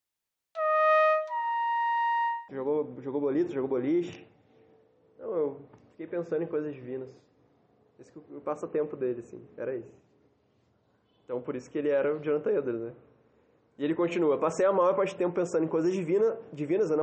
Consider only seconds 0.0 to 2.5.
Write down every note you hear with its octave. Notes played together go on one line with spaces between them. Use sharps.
D#5
A#5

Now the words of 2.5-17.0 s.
Jogou, jogou bolito, jogou boliche? Não, eu fiquei pensando em coisas divinas. Esse que o passatempo dele, assim, era isso. Então, por isso que ele era o Jonathan Edwards, né? E ele continua, passei a maior parte do tempo pensando em coisas divina, divinas, ano